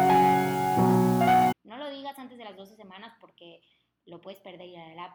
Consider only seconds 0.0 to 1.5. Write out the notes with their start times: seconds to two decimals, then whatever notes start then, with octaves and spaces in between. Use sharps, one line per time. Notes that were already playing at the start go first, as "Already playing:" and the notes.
Already playing: C#3 F#3 F5 F#5
0.10 G#5
0.77 B2 F#3
1.21 F5
1.27 F#5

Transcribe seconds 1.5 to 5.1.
no lo digas antes de las 12 semanas porque lo puedes perder y la, la,